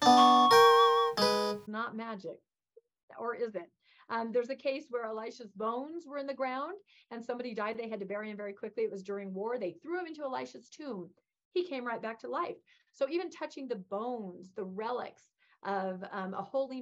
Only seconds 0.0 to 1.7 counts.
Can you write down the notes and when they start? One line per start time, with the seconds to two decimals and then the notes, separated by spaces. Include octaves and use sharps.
0.02 B3 D4
0.17 C#6
0.51 A#4 G5
1.18 G#3 B4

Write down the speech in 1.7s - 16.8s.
not magic. Or is it? Um, there's a case where Elisha's bones were in the ground and somebody died. They had to bury him very quickly. It was during war. They threw him into Elisha's tomb he came right back to life. So even touching the bones, the relics of um, a holy